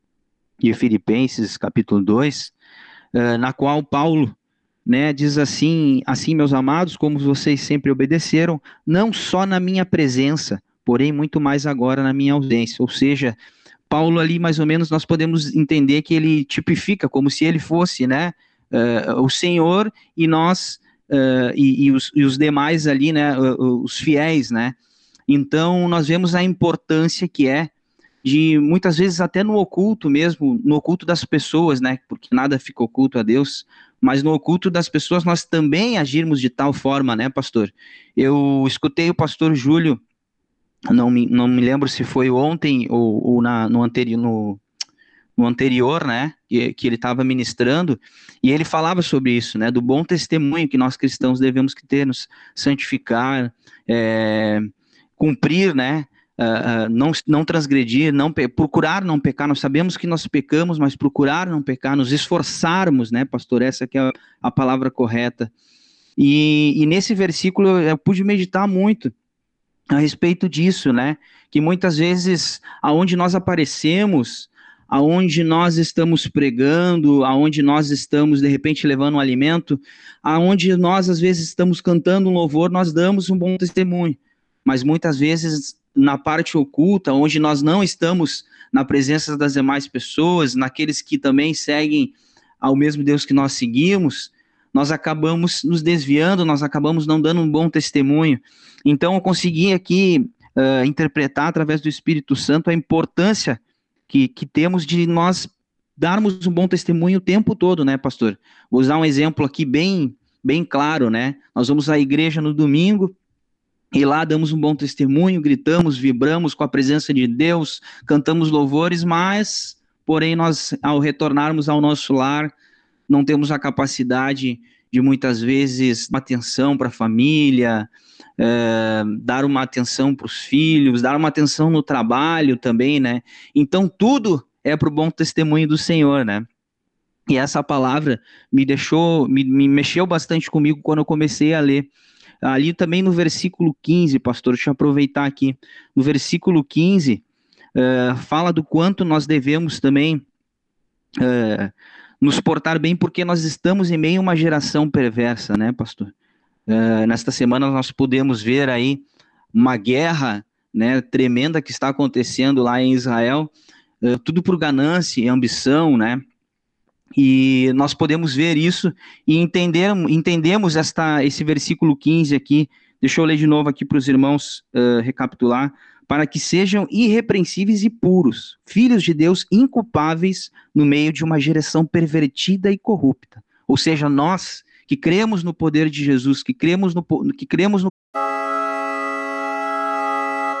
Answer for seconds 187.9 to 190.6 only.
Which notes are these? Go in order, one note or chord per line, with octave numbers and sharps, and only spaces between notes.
C#4 G#4 E5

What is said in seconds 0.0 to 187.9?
de Filipenses, capítulo 2, uh, eh, na qual Paulo né, diz assim: Assim, meus amados, como vocês sempre obedeceram, não só na minha presença, porém muito mais agora na minha ausência. Ou seja, Paulo ali, mais ou menos, nós podemos entender que ele tipifica como se ele fosse, né, uh, o Senhor e nós uh, e, e, os, e, os, demais ali, né, os fiéis, né. Então, nós vemos a importância que é de muitas vezes até no oculto mesmo, no oculto das pessoas, né? Porque nada fica oculto a Deus, mas no oculto das pessoas nós também agirmos de tal forma, né, pastor? Eu escutei o pastor Júlio, não me, não me lembro se foi ontem ou, ou na, no, anteri no, no anterior, né, que, que ele estava ministrando, e ele falava sobre isso, né, do bom testemunho que nós cristãos devemos que ter, nos santificar, é, cumprir, né, uh, não, não transgredir, não procurar não pecar. Nós sabemos que nós pecamos, mas procurar não pecar, nos esforçarmos, né, pastor? Essa que é a, a palavra correta. E, e nesse versículo eu, eu pude meditar muito a respeito disso, né? Que muitas vezes, aonde nós aparecemos, aonde nós estamos pregando, aonde nós estamos de repente levando um alimento, aonde nós às vezes estamos cantando um louvor, nós damos um bom testemunho. Mas muitas vezes na parte oculta, onde nós não estamos na presença das demais pessoas, naqueles que também seguem ao mesmo Deus que nós seguimos, nós acabamos nos desviando, nós acabamos não dando um bom testemunho. Então, eu consegui aqui uh, interpretar através do Espírito Santo a importância que, que temos de nós darmos um bom testemunho o tempo todo, né, pastor? Vou usar um exemplo aqui bem, bem claro, né? Nós vamos à igreja no domingo, e lá damos um bom testemunho, gritamos, vibramos com a presença de Deus, cantamos louvores, mas, porém, nós, ao retornarmos ao nosso lar, não temos a capacidade de muitas vezes uma atenção para a família, é, dar uma atenção para os filhos, dar uma atenção no trabalho também, né? Então tudo é para o bom testemunho do Senhor, né? E essa palavra me deixou, me, me mexeu bastante comigo quando eu comecei a ler Ali também no versículo 15, pastor, deixa eu aproveitar aqui. No versículo 15, uh, eh, fala do quanto nós devemos também uh, nos portar bem, porque nós estamos em meio a uma geração perversa, né, pastor? Uh, nesta semana nós podemos ver aí uma guerra né, tremenda que está acontecendo lá em Israel, tudo por ganância e ambição, né? E nós podemos ver isso e entender, entendemos esta, esse versículo 15 aqui. Deixa eu ler de novo aqui para os irmãos uh, recapitular. Para que sejam irrepreensíveis e puros, filhos de Deus inculpáveis no meio de uma geração pervertida e corrupta. Ou seja, nós que cremos no poder de Jesus, que cremos no, que cremos no